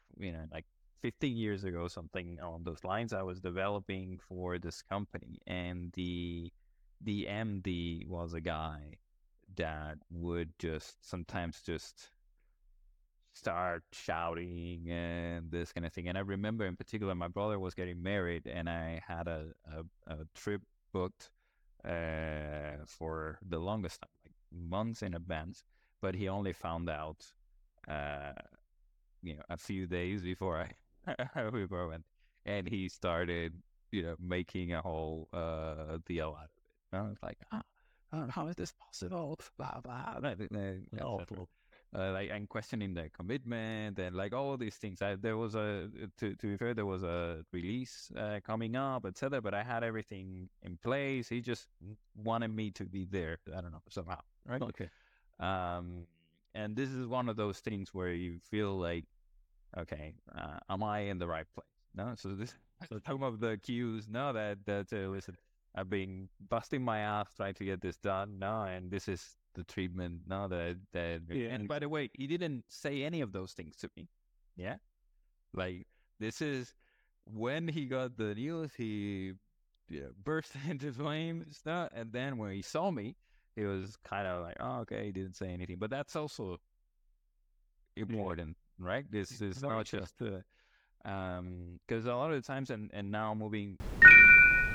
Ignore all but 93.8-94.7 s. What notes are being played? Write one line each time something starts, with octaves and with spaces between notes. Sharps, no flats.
F#6 A#6 D7 D#7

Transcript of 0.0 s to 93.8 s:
you know, like 15 years ago, something along those lines. I was developing for this company, and the the MD was a guy that would just sometimes just start shouting and this kind of thing. And I remember in particular, my brother was getting married, and I had a, a, a trip booked uh, for the longest time, like months in advance. But he only found out, uh, you know, a few days before I before I went, and he started, you know, making a whole uh, deal out of it. And I was like, ah, oh, how is this possible? Blah blah. Awful uh, like and questioning their commitment and like all these things. I, there was a to to be fair, there was a release uh, coming up, etc. But I had everything in place. He just wanted me to be there. I don't know somehow, right? Okay. Um, and this is one of those things where you feel like, okay, uh, am I in the right place? No. So this so some of the cues. No, that that uh, listen. I've been busting my ass trying to get this done. No, and this is the treatment. Now that that yeah. and by the way he didn't say any of those things to me. Yeah? Like this is when he got the news he yeah, burst into flames and then when he saw me he was kind of like oh okay he didn't say anything. But that's also important yeah. right? This is not just uh, um because a lot of the times and and now moving